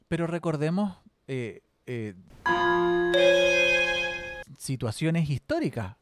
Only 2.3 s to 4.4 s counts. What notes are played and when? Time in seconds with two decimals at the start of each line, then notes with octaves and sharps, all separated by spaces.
2.46 F3 F4 B5 G#6
3.14 C5 C#5 G#5